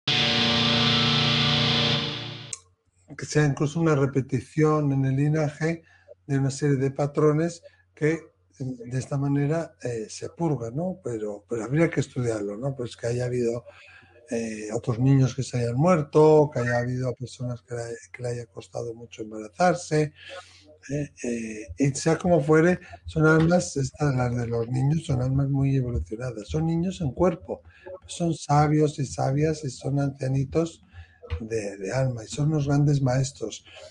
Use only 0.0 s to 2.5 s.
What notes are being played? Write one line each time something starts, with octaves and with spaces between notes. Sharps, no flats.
A#2 D3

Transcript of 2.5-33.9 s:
que sea incluso una repetición en el linaje de una serie de patrones que de esta manera eh, se purga, ¿no? Pero, habría que estudiarlo, ¿no? Pues que haya habido eh, otros niños que se hayan muerto, que haya habido personas que, le haya costado mucho embarazarse, eh, y sea como fuere, son almas, estas, las de los niños, son almas muy evolucionadas, son niños en cuerpo, son sabios y sabias y son ancianitos de, alma y son unos grandes maestros.